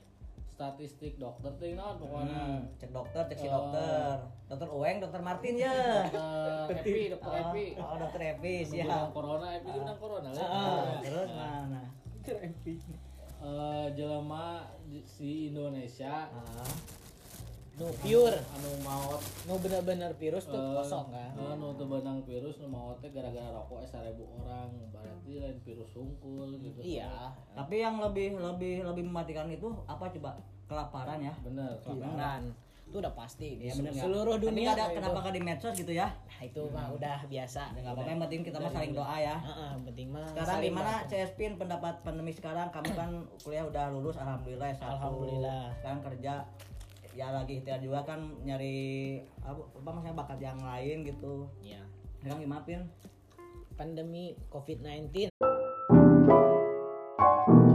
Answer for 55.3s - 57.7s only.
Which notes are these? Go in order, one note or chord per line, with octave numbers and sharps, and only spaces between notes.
C5 E6
E2 C3 E3 G3 D4
F4 G#4 C#5 E5 B5 D6
D5 F#5 G#5 C6 C#6
B2 D#3 E3 G3 A3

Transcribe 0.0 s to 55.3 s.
statistik dokter teh naon pokoknya. Hmm, cek dokter cek si dokter. Dokter Ueng dokter Martin ya. Dokter Epi, dokter Epi. oh dokter Epi Bilang siap. corona, Epi itu bilang corona kan? Ah, terus mana? Eh, jelema di- si Indonesia Ah, Nu pure, anu maot. Nu bener-bener virus tuh eh, kosong kan. eh, nu teu beunang virus nu maot teh gara-gara rokok eh, 1000 orang. Berarti lain virus sungkul gitu. Iya. tapi yang lebih lebih lebih mematikan itu apa coba? Kelaparan ya? Bener Kelaparan. Itu udah pasti Iya, bener seluruh Tapi dunia. ada kenapa nggak di medsos gitu ya? Nah, itu mah udah biasa. Ya, nggak apa-apa yang penting kita mah saling doa ya. Heeh, yang penting mah sekarang gimana bantu. CS Pin pendapat pandemi sekarang? Kamu kan kuliah udah lulus alhamdulillah S1 Alhamdulillah. sekarang kerja ya lagi ikhtiar juga kan nyari apa, apa maksudnya bakat yang lain gitu Iya. sekarang gimana Pin Pandemi COVID-19.